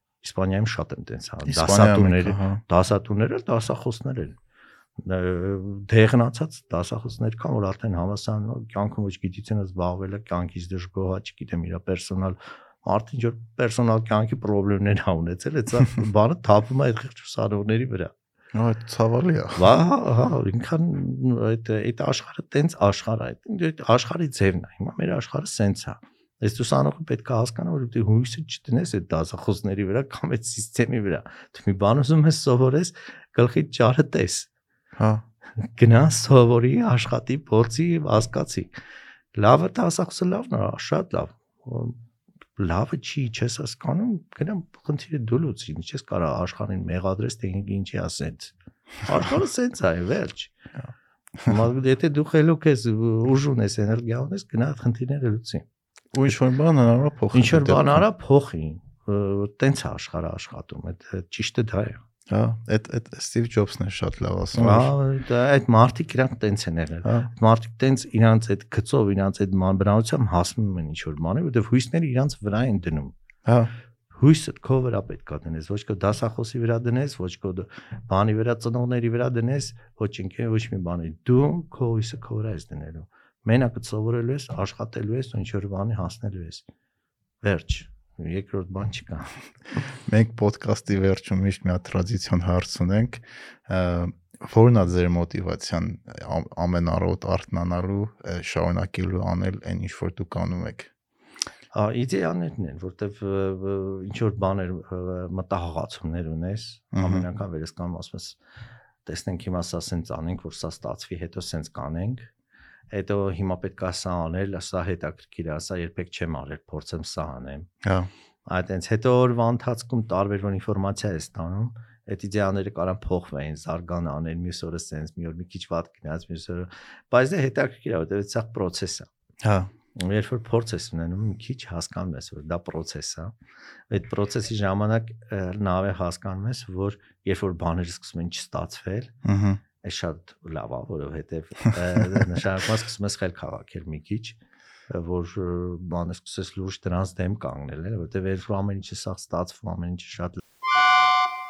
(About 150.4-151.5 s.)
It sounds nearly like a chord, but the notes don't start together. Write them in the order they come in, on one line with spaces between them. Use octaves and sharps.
C6 D6 F#6 F#5